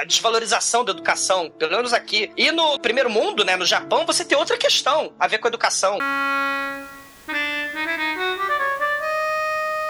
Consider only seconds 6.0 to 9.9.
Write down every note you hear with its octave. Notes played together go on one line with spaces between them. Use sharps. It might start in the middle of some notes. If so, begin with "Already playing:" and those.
Already playing: C#4
D#4
D4
D#4
E4
D#4
F#4
G4
D5
C#5
D5
D#5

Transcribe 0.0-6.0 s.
A desvalorização da educação, pelo menos aqui. E no primeiro mundo, né? No Japão, você tem outra questão a ver com a educação.